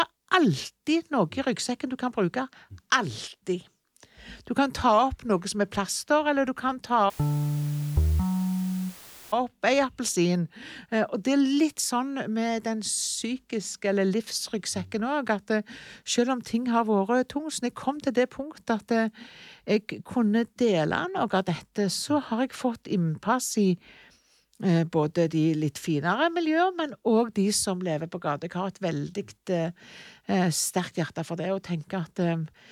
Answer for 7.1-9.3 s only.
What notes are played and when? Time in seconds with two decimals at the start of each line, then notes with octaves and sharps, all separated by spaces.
7.19 D3
7.97 D#2
8.19 F#3